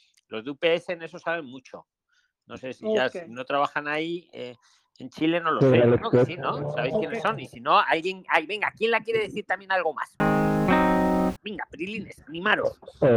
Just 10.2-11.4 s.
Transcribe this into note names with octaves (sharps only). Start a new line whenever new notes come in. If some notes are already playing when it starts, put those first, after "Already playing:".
Already playing: D#3 G#3 C4
F#3 C4 D#4